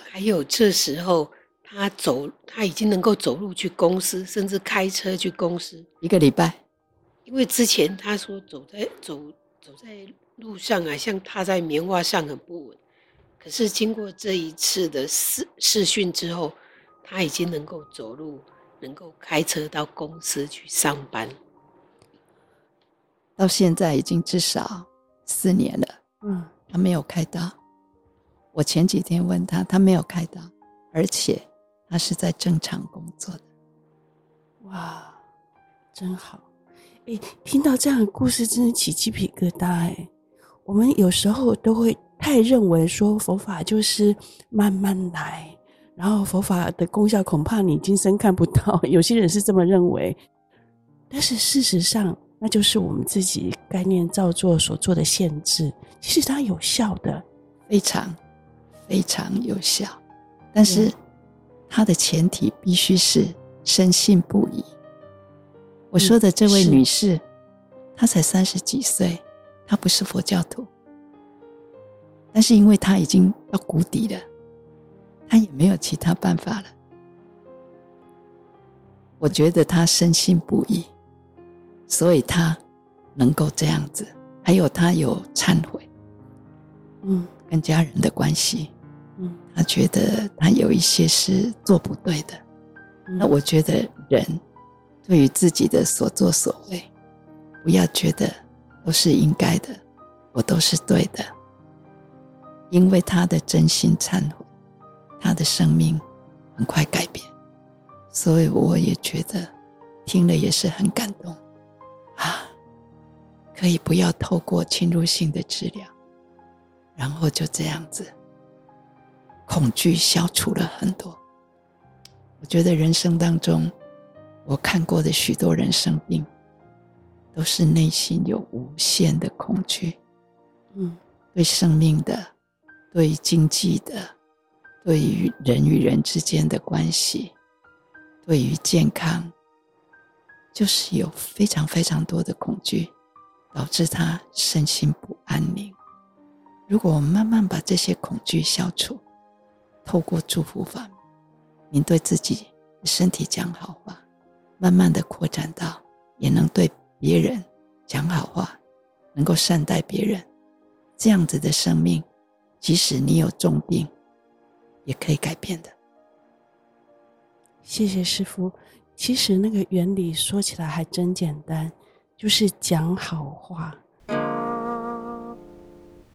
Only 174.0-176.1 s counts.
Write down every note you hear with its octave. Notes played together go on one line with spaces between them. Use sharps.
D3 F3 G#3 A#3